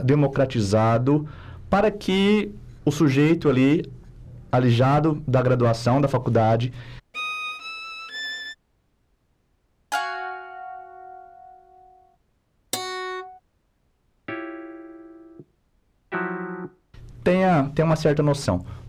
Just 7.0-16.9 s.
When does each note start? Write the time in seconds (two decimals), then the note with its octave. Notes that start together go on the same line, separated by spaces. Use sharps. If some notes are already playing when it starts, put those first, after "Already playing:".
7.15 D#6
7.62 E6
8.11 A6
9.92 F#4 F5 G#5
12.73 F#4
14.28 E4 F4 G4 C#5
16.12 F3 F#3 E4 F#4 G4 E5